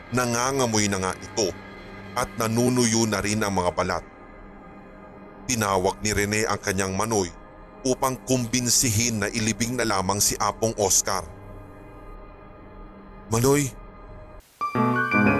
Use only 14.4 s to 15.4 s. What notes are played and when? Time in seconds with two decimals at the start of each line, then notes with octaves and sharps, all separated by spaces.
14.61 D6
14.75 B2 A3
14.94 C#6 F#6 G6
15.11 G#2 B2 D6 D7
15.26 D2 C#3 B4 D#7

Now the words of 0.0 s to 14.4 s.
nangangamoy na nga ito at nanunuyo na rin ang mga balat. Tinawag ni Rene ang kanyang manoy upang kumbinsihin na ilibing na lamang si Apong Oscar. Manoy,